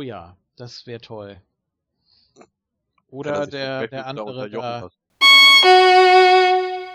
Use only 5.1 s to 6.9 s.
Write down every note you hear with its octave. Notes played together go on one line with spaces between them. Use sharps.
C#6
F#4